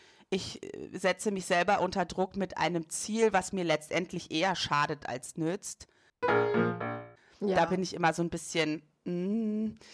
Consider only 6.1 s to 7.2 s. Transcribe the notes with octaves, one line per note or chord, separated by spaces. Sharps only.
B4
A#1 G#4 A#4
A#2 F3
A#1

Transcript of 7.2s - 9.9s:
Ja. Da bin ich immer so ein bisschen mm,